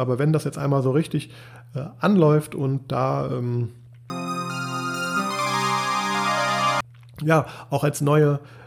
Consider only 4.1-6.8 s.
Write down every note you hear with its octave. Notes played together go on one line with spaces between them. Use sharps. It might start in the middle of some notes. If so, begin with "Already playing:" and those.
Already playing: C3 F3 C4 D#6
D#6
F6
D#6
F6
C3 G3 D4 D#6
C6
D6
G#5
A#5
C6
G#5
F5
D#5
D5
D#5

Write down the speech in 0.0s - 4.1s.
Aber wenn das jetzt einmal so richtig äh, anläuft und da ähm,